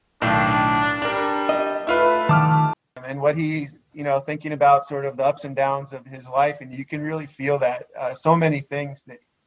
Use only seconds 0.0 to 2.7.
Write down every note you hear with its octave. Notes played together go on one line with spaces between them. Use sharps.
B1 A2 D#3 D4
G3 D4 A#4
D#5
A3 E4 F4 B4
D#3 A5 D6 F6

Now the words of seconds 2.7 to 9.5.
and what he's you know thinking about sort of the ups and downs of his life. And you can really feel that uh, so many things that